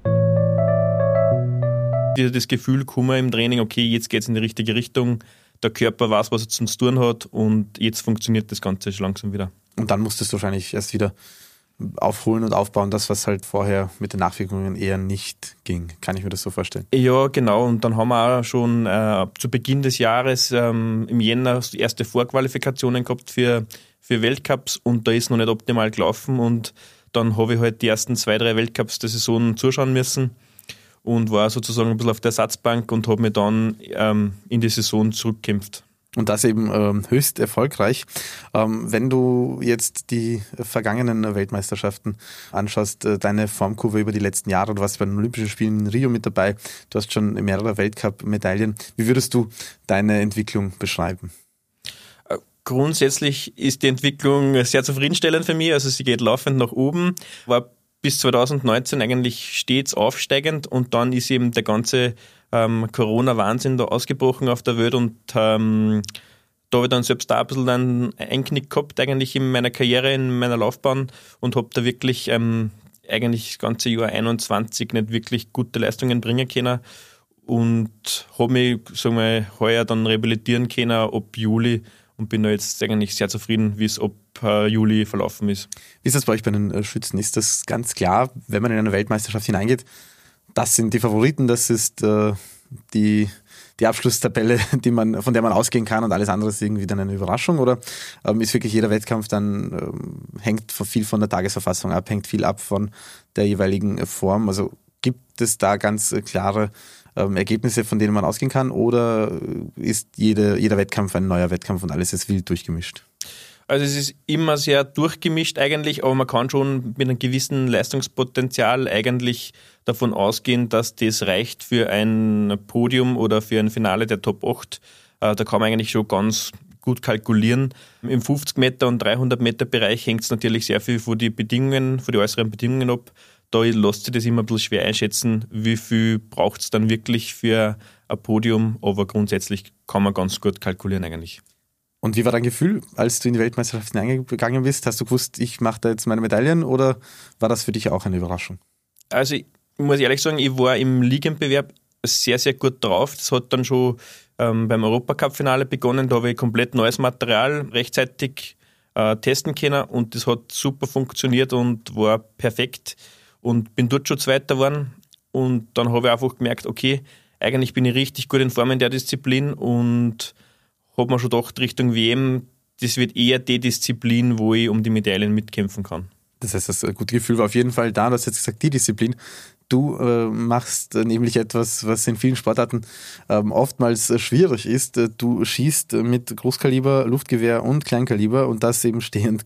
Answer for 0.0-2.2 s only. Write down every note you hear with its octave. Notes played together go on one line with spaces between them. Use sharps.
A2 E3 C#5
D5
E5
D5
C#5
E5
B2
D5
E5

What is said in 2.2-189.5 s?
wieder das Gefühl gekommen im Training, okay, jetzt geht es in die richtige Richtung. Der Körper weiß, was er zum tun hat und jetzt funktioniert das Ganze schon langsam wieder. Und dann musstest du wahrscheinlich erst wieder aufholen und aufbauen, das, was halt vorher mit den Nachwirkungen eher nicht ging. Kann ich mir das so vorstellen? Ja, genau. Und dann haben wir auch schon äh, zu Beginn des Jahres ähm, im Jänner erste Vorqualifikationen gehabt für, für Weltcups und da ist noch nicht optimal gelaufen und dann habe ich halt die ersten zwei, drei Weltcups der Saison zuschauen müssen und war sozusagen ein bisschen auf der Ersatzbank und habe mich dann ähm, in die Saison zurückkämpft. Und das eben ähm, höchst erfolgreich. Ähm, wenn du jetzt die vergangenen Weltmeisterschaften anschaust, äh, deine Formkurve über die letzten Jahre, du warst bei den Olympischen Spielen in Rio mit dabei, du hast schon mehrere Weltcup-Medaillen. Wie würdest du deine Entwicklung beschreiben? Äh, grundsätzlich ist die Entwicklung sehr zufriedenstellend für mich. Also sie geht laufend nach oben. War bis 2019 eigentlich stets aufsteigend und dann ist eben der ganze ähm, Corona-Wahnsinn da ausgebrochen auf der Welt und ähm, da habe ich dann selbst auch ein bisschen einen Einknick gehabt, eigentlich in meiner Karriere, in meiner Laufbahn und habe da wirklich ähm, eigentlich das ganze Jahr 21 nicht wirklich gute Leistungen bringen können und habe mich, sagen wir, heuer dann rehabilitieren können ab Juli und bin da jetzt eigentlich sehr zufrieden, wie es ab äh, Juli verlaufen ist. Wie ist das bei euch bei den äh, Schützen? Ist das ganz klar, wenn man in eine Weltmeisterschaft hineingeht, das sind die Favoriten, das ist äh, die, die Abschlusstabelle, die man, von der man ausgehen kann und alles andere ist irgendwie dann eine Überraschung? Oder ähm, ist wirklich jeder Wettkampf dann, ähm, hängt viel von der Tagesverfassung ab, hängt viel ab von der jeweiligen Form? Also gibt es da ganz klare ähm, Ergebnisse, von denen man ausgehen kann? Oder ist jede, jeder Wettkampf ein neuer Wettkampf und alles ist wild durchgemischt? Also es ist immer sehr durchgemischt eigentlich, aber man kann schon mit einem gewissen Leistungspotenzial eigentlich davon ausgehen, dass das reicht für ein Podium oder für ein Finale der Top 8. Äh, da kann man eigentlich schon ganz gut kalkulieren. Im 50 Meter und 300 Meter Bereich hängt es natürlich sehr viel von den Bedingungen, von den äußeren Bedingungen ab. Da lässt sich das immer ein bisschen schwer einschätzen, wie viel braucht es dann wirklich für ein Podium, aber grundsätzlich kann man ganz gut kalkulieren eigentlich. Und wie war dein Gefühl, als du in die Weltmeisterschaften eingegangen bist? Hast du gewusst, ich mache da jetzt meine Medaillen oder war das für dich auch eine Überraschung? Also ich muss ehrlich sagen, ich war im Liegenbewerb sehr, sehr gut drauf. Das hat dann schon ähm, beim Europacup-Finale begonnen. Da habe ich komplett neues Material rechtzeitig äh, testen können und das hat super funktioniert und war perfekt und bin dort schon Zweiter geworden. Und dann habe ich einfach gemerkt, okay, eigentlich bin ich richtig gut in Form in der Disziplin und hat man schon gedacht, Richtung WM, das wird eher die Disziplin, wo ich um die Medaillen mitkämpfen kann. Das heißt, das gute Gefühl war auf jeden Fall da. Du hast jetzt gesagt, die Disziplin. Du äh, machst äh, nämlich etwas, was in vielen Sportarten ähm, oftmals äh, schwierig ist. Äh, du schießt mit Großkaliber, Luftgewehr und Kleinkaliber und das eben stehend,